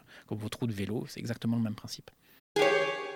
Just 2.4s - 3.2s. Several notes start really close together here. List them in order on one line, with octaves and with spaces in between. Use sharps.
G#4 G4 C#5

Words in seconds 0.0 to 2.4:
comme votre roue de vélo. C'est exactement le même principe.